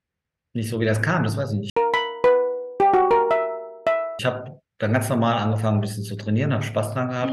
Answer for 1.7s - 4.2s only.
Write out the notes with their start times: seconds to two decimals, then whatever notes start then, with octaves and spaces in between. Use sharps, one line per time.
1.76 A#4
1.94 B5
2.24 B4
2.80 G4
2.94 F#4
3.11 A#4
3.31 E5
3.87 E5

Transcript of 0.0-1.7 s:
nicht so, wie das kam. Das weiß ich nicht.